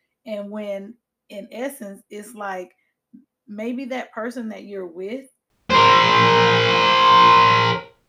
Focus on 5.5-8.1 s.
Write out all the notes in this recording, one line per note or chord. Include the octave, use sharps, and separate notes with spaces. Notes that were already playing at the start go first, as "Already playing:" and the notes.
A#4 C5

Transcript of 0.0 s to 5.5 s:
And when in essence, it's like maybe that person that you're with